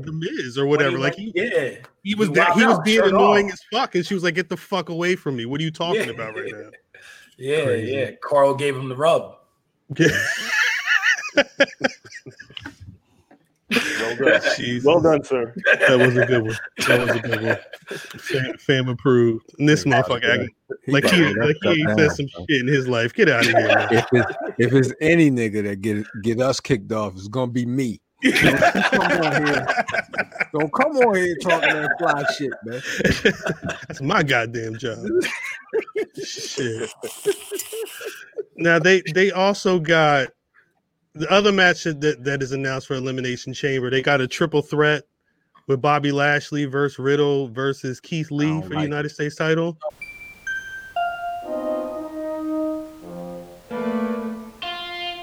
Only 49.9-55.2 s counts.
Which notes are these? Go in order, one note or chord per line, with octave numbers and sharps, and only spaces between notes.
D7
G6
F5
B2 C4 D#4 F4 D#5
D#4
F2 F3
A3 A#3 B4 D5
F4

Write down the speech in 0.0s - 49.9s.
the Miz or whatever. When Like he he, yeah, he was he that he wilded was out, being annoying off. as fuck, and she was like, "Get the fuck away from me! What are you talking Yeah. about right now?" yeah, Crazy. yeah. Carl gave him the rub. Well done. Jesus. Well done, sir. That was a good one. That was a good one. Fam, fam approved. And this motherfucker acting like he like he ain't said some shit in his life. Get out of here, man. If it's, if it's any nigga that get get us kicked off, it's gonna be me. Don't come on here. Don't come on here talking that fly shit, man. That's my goddamn job. Shit. Now they they also got the other match that that is announced for Elimination Chamber, they got a triple threat with Bobby Lashley versus Riddle versus Keith Lee don't for the like United States title.